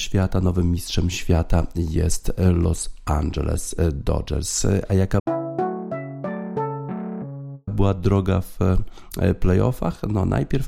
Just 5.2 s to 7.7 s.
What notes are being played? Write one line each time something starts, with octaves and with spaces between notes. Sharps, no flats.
C#3 E4
F#3 A3 F#4
C#3 E5
F#3 A3 D5
C#3 A4
F#3 A3
C#3